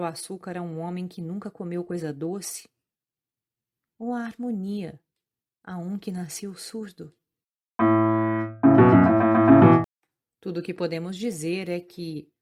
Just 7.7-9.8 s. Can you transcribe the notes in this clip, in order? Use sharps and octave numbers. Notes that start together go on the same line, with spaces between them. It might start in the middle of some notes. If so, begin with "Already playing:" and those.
A2
A2 C#3
F#2 B2
F#2 B2
A2
A2
A2
A2 C#3
B2 E3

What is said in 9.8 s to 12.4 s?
Tudo o que podemos dizer é que